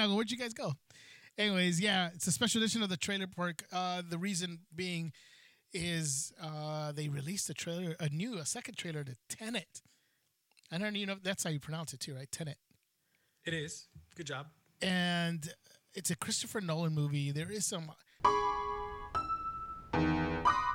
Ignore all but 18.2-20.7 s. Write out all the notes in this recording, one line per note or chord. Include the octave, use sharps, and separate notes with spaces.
G#4 B5 C#6 D6
E6
E2 D#3
B5 C6 D6 D#6 F#6 A#6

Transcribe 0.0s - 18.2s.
I go, where'd you guys go? Anyways, yeah, it's a special edition of the Trailer Park. Uh, the reason being is uh, they released a trailer, a new, a second trailer to Tenet. I don't you know that's how you pronounce it too, right? Tenet. It is. Good job. and it's a Christopher Nolan movie. There is some